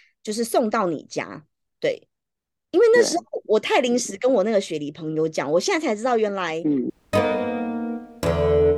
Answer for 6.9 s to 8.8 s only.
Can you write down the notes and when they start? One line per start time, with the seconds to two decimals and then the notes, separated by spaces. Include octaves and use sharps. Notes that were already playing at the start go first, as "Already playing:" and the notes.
7.13 A#3 B3 D#4
8.23 E2 D3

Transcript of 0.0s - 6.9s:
就是送到你家。对，因为那时候我太临时跟我那个雪梨朋友讲，我现在才知道原来